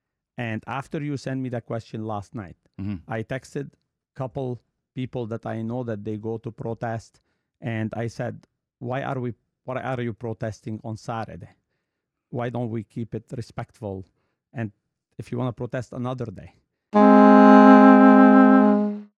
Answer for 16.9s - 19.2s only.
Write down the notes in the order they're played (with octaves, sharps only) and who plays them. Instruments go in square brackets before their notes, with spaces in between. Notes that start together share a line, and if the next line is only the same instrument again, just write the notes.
[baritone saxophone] G#3 [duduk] C4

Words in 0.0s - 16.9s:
and after you sent me that question last night, mm-hmm. I texted couple people that I know that they go to protest, and I said, "Why are we? Why are you protesting on Saturday? Why don't we keep it respectful? And if you want to protest another day,